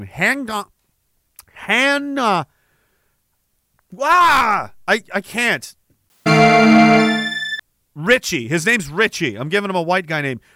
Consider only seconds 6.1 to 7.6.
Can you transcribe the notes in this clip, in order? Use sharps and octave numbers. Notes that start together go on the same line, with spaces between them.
D#3 A3 F5 C7 D7
A6